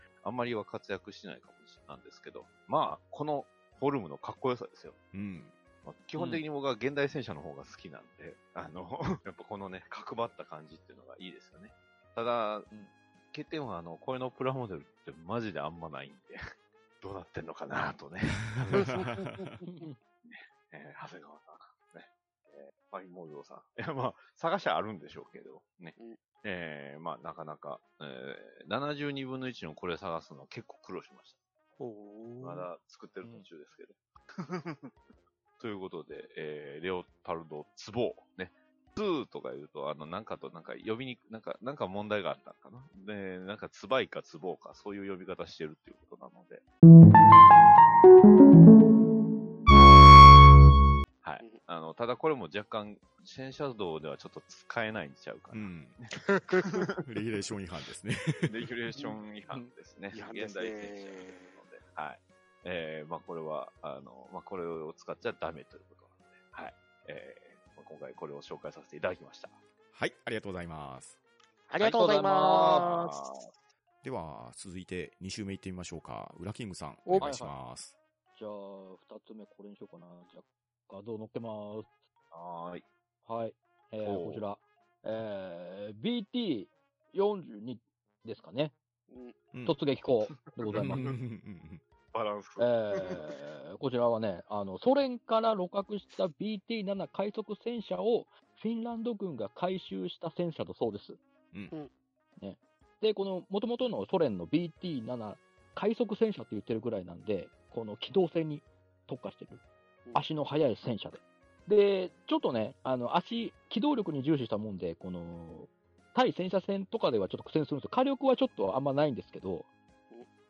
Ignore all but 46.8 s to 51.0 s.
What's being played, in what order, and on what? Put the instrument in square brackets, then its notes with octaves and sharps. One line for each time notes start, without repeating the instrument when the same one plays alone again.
[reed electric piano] E3
G#2
A5
C6
G#5
A#5
F#4
G#3
C#4
E3
A3
[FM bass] C#2 [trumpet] C#6